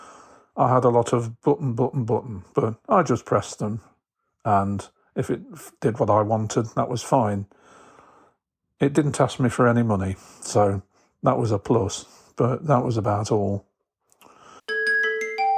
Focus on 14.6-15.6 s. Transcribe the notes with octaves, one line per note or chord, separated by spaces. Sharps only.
A4 G#6
G#6
A4 B6
C7
G5